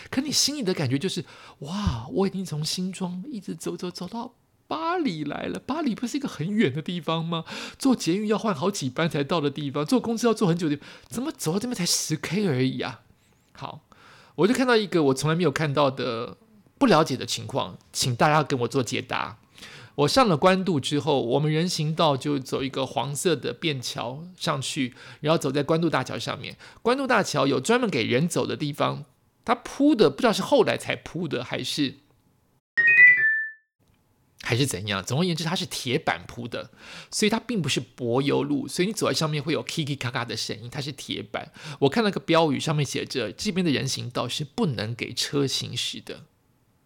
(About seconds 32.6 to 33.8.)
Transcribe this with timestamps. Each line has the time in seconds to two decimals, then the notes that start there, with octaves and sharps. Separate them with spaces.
32.77 A#6
32.87 D#7
32.97 B6
33.07 D7
33.17 A6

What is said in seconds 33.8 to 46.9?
还是怎样。总而言之，它是铁板铺的，所以它并不是柏油路，所以你走在上面会有咔咔咔咔的声音。它是铁板。我看那个标语上面写着，这边的人行道是不能给车行驶的。